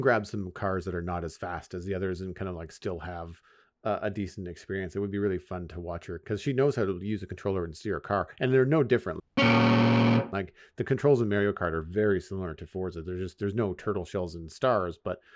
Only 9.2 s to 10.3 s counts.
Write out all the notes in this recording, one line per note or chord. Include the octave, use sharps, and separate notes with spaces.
A#2 C#4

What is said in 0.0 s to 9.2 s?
grab some cars that are not as fast as the others and kind of like still have a, a decent experience. It would be really fun to watch her because she knows how to use a controller and steer a car, and they're no different.